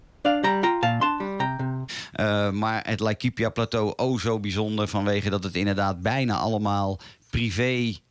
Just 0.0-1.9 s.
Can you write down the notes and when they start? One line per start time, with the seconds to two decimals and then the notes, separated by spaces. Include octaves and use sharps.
0.25 D4 D5 F5
0.44 G3 G5 A#5
0.63 F4 G5 A#5
0.83 A#2 F5 A5
1.01 D4 A5 C6
1.20 G3
1.39 C3 G5 A#5
1.59 C3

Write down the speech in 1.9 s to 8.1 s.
Eh, maar het Laikipia-plateau, oh zo bijzonder... vanwege dat het inderdaad bijna allemaal privé